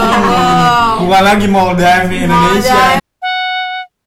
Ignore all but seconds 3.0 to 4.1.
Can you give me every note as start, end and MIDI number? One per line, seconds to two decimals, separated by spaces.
3.22 3.81 78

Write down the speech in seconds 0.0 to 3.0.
Wow. Bukan lagi Maldives nih Indonesia Maldives.